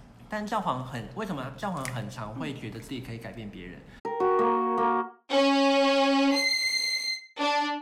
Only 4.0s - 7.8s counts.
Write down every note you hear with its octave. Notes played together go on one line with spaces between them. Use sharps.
A#4
F#4
A#3
A#3
C#4
C7
D4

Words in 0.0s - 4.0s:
但教皇很为什么教皇很常会觉得自己可以改变别人，